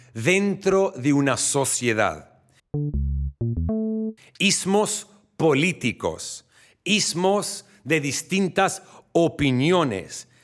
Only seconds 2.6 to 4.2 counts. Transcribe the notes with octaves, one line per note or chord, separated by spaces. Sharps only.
D3
C#2
A#2
E2
A3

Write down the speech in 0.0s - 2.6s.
dentro de una sociedad.